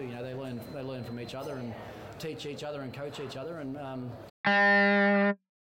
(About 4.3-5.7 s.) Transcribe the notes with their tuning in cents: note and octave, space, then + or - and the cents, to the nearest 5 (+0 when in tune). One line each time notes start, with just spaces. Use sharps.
G3 +45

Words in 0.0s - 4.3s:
You know, they learn they learn from each other and teach each other and coach each other, and um,